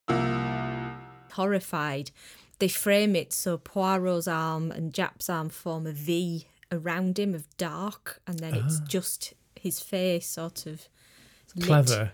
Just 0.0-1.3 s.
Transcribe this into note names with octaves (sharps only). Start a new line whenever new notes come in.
C2 F3 A#3 E6